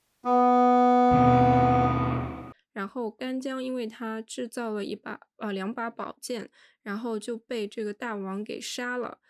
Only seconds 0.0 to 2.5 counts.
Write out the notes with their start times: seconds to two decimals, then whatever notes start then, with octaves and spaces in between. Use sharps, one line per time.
0.25 B3
1.11 D#2 B2 C4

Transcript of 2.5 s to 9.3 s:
然后干将因为他制造了一把呃两把宝剑，然后就被这个大王给杀了。